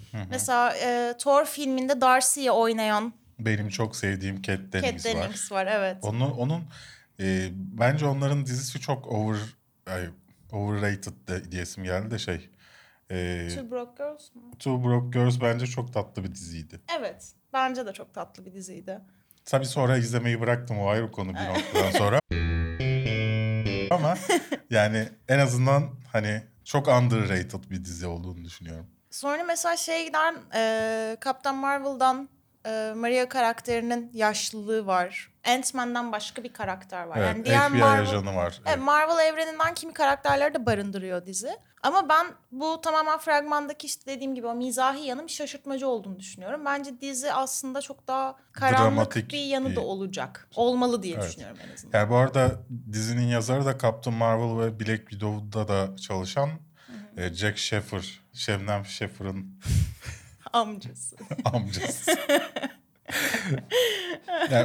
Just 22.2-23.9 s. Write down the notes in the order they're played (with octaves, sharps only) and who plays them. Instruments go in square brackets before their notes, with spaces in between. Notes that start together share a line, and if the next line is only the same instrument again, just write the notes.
[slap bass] E2
C3
A2
G2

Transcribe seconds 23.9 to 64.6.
ama yani en azından hani çok underrated bir dizi olduğunu düşünüyorum. Sonra mesela şeye giden e, Captain Marvel'dan e, Maria karakterinin yaşlılığı var. Ant-Man'dan başka bir karakter var. Evet, yani diğer FBI Marvel, ajanı var. Evet, Marvel evreninden kimi karakterleri de barındırıyor dizi. Ama ben bu tamamen fragmandaki işte dediğim gibi o mizahi yanı bir şaşırtmacı olduğunu düşünüyorum. Bence dizi aslında çok daha karanlık Dramatik bir yanı bir- da olacak. Olmalı diye Evet. düşünüyorum en azından. Yani bu arada dizinin yazarı da Captain Marvel ve Black Widow'da da çalışan e, Jack Sheffer. Şebnem Sheffer'ın Amcası. amcası. yani